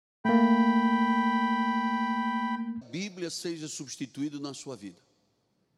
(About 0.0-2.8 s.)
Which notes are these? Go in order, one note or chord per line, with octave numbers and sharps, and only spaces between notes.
A3 A#3 G5 B5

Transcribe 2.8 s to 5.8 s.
Bíblia seja substituída na sua vida.